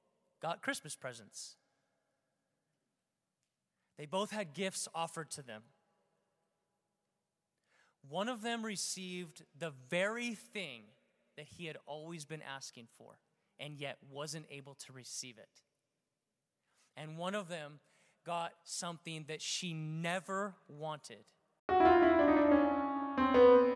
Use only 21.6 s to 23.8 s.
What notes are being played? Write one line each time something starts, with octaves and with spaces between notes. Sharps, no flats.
F#4
E4
F4
E4
D4
D#4
D4
C#4
C4
B3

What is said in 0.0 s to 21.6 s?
got Christmas presents. They both had gifts offered to them. One of them received the very thing that he had always been asking for and yet wasn't able to receive it. And one of them got something that she never wanted